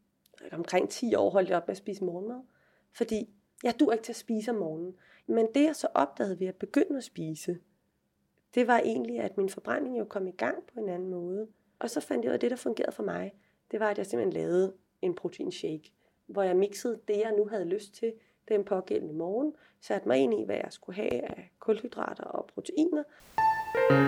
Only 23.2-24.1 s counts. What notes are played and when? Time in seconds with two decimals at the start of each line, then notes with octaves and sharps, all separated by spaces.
23.38 A5
23.75 A#4 C5
23.90 C#3